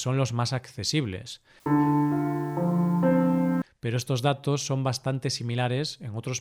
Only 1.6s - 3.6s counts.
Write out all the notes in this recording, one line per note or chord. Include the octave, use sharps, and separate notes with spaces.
D3
F4
F3
C4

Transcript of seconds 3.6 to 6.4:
pero estos datos son bastante similares en otros